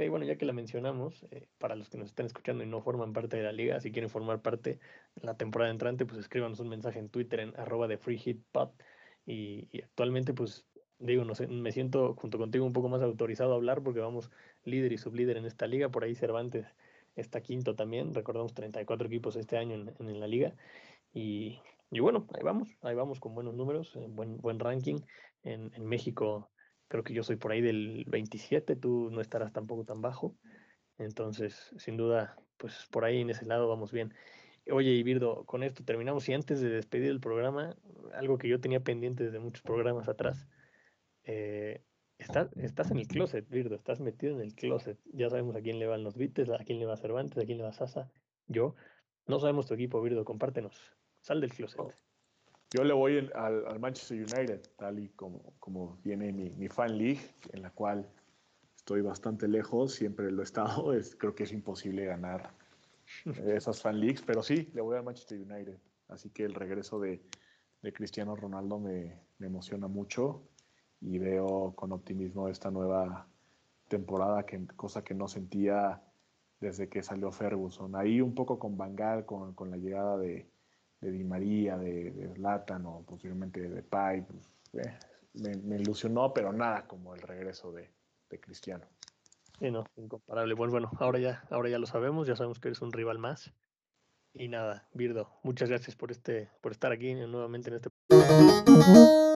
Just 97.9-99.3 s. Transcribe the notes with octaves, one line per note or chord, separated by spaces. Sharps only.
D#3 F#4
C#3
D#3
F#3 D#4
G#3
A#3 C#4
D#3
F#3 C#4
A#3 D#4